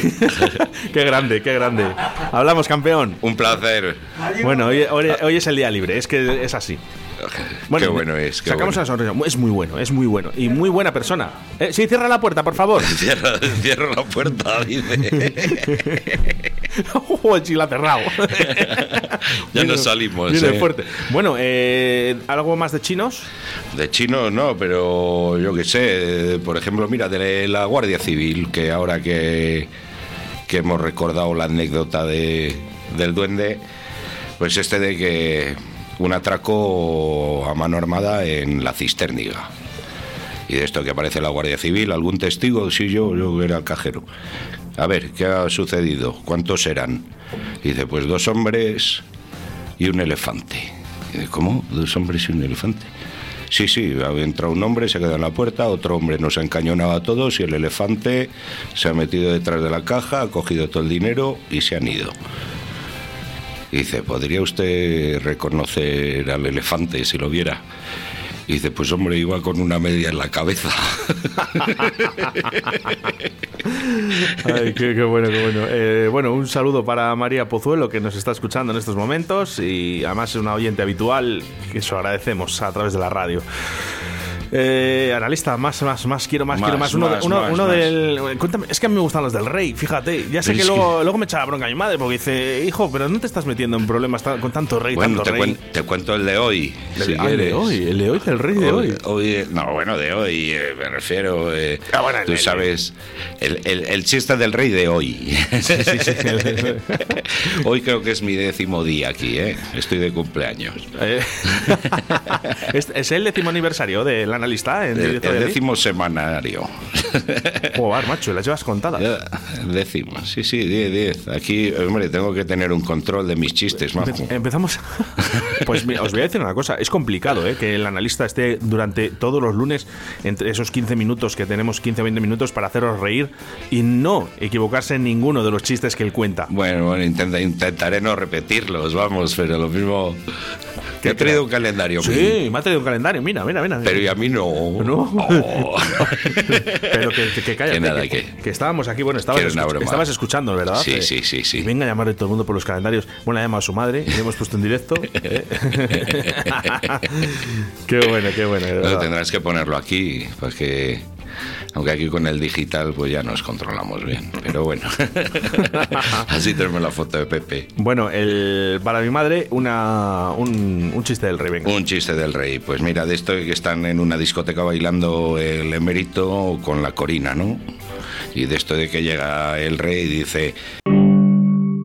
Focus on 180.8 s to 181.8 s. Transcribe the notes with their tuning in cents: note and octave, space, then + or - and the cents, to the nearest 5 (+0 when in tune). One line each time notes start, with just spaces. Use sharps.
D3 -25 G3 +0 C#6 +5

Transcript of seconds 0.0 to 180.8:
qué grande, qué grande. Hablamos, campeón. Un placer. Bueno, hoy, hoy- hoy es el día libre, es que es así. Qué bueno es. Qué sacamos bueno. una sonrisa. Es muy bueno, es muy bueno. Y muy buena persona. Eh, sí, cierra la puerta, por favor. Cierra, cierra la puerta, dice. La cerrado. Ya nos salimos, Viene eh. fuerte. Bueno, eh, ¿algo más de chinos? De chino no, pero yo qué sé, por ejemplo, mira, de la Guardia Civil, que ahora que, que hemos recordado la anécdota de, del duende, pues este de que un atraco a mano armada en la cisterniga. Y de esto que aparece la Guardia Civil, algún testigo, sí, yo, yo era el cajero. A ver, ¿qué ha sucedido? ¿Cuántos eran? Y dice, pues dos hombres y un elefante. ¿Cómo? ¿Dos hombres y un elefante? Sí, sí, entrado un hombre, se ha quedado en la puerta, otro hombre nos ha encañonado a todos y el elefante se ha metido detrás de la caja, ha cogido todo el dinero y se han ido. Y dice, ¿podría usted reconocer al elefante si lo viera? Y dice, pues hombre, iba con una media en la cabeza. Qué bueno, qué bueno. Eh, bueno, un saludo para María Pozuelo que nos está escuchando en estos momentos y además es una oyente habitual que eso agradecemos a través de la radio. Eh, analista, más, más, más, quiero más, Más, quiero más. Uno, de- más, uno, uno del. Cuéntame, es que a mí me gustan los del rey, fíjate. Ya sé que es luego, luego me echa la bronca mi madre porque dice, hijo, pero no te estás metiendo en problemas con tanto rey, bueno, tanto te, rey. cuen- te cuento el de hoy. El- si ah, el de hoy, el de hoy, el rey de hoy. hoy- no, bueno, de hoy, eh, me refiero. eh, Ah, bueno, el tú de- sabes, el, el- el chiste del rey de hoy. hoy creo que es mi décimo día aquí, ¿eh? Estoy de cumpleaños. Eh, es, es el décimo aniversario en El, el décimo semanario. Joder, macho, las llevas contadas. Ya, el décimo, sí, sí, 10, 10. Aquí, hombre, tengo que tener un control de mis chistes, majo. Empe- Empezamos. Pues mira, os voy a decir una cosa. Es complicado ¿eh? que el analista esté durante todos los lunes entre esos 15 minutos que tenemos, 15 o 20 minutos para haceros reír y no equivocarse en ninguno de los chistes que él cuenta. Bueno, bueno, intenta- intentaré no repetirlos, vamos, pero lo mismo. Que he traído un calendario. Sí, me ha traído un calendario. Mira, mira, mira. Pero y a mí no. No. Oh. Pero que, que, que cállate, Que nada, que, que- que estabas aquí, bueno, estabas, que escuch- broma. estabas escuchando, ¿verdad? Sí, Eh, sí, sí, sí. Y venga a llamarle todo el mundo por los calendarios. Bueno, ha llamado a su madre y le hemos puesto en directo. ¿eh? qué bueno, qué bueno. de Bueno, verdad. tendrás que ponerlo aquí, porque. Aunque aquí con el digital, pues ya nos controlamos bien. Pero bueno. Así tenemos la foto de Pepe. Bueno, el, para mi madre, una, un, un chiste del rey. venga. Un chiste del rey. Pues mira, de esto que están en una discoteca bailando el emérito con la corina, ¿no? Y de esto de que llega el rey y dice,